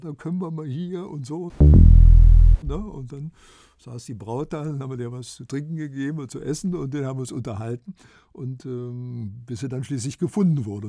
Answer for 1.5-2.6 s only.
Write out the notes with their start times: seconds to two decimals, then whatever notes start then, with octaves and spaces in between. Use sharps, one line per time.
1.60 D2
1.74 E1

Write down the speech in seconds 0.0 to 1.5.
dann können wir mal hier und so.